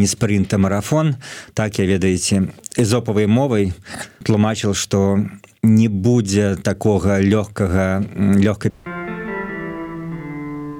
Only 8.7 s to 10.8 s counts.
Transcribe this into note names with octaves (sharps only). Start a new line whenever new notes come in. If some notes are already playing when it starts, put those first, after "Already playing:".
F3
A3
G3
E3
D3